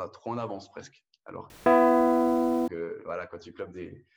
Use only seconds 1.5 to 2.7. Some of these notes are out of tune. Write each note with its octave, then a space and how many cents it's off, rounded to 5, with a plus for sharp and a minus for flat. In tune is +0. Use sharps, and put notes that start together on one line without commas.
B3 +10 E4 +25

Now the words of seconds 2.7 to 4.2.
que voilà, quand tu, des,